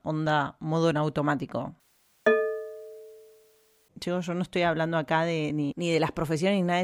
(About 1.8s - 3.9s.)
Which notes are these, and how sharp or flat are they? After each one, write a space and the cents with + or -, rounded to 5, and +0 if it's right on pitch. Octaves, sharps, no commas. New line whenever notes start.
A4 -5 D#5 +0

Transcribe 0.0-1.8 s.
Onda, modo en automático.